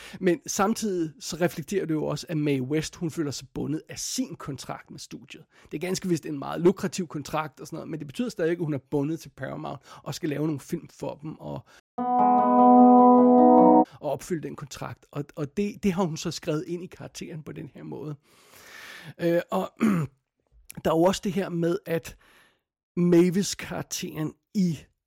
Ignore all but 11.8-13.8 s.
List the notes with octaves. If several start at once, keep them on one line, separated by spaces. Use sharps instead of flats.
B3
G#3
B3
B3
B3
B3
E3
D#4
F#3